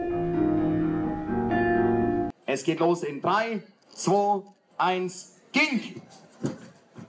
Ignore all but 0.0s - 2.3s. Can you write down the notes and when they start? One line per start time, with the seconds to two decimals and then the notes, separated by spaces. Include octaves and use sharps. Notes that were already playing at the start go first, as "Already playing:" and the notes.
Already playing: F4
0.10 A1
0.33 G#2 D#3
0.57 A1
0.81 G#2 D#3
1.04 B1
1.27 A2 F#3 A#3
1.51 B1 F4
1.75 A2 F#3 A#3
1.98 G2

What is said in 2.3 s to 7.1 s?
Es geht los in 3, 2, 1, ging!